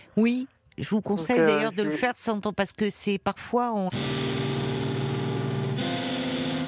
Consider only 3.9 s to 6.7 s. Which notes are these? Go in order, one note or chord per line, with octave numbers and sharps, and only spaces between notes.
A#2 C#3 G3
B3 C4 F4